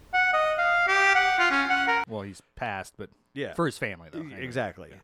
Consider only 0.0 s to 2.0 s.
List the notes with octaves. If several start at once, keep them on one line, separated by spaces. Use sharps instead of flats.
F#5
D#5
F5
G4
F#5
F4
C#4
F#5
A#4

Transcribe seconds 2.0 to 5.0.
Well, he's passed, but Yeah, for his family though. Exactly.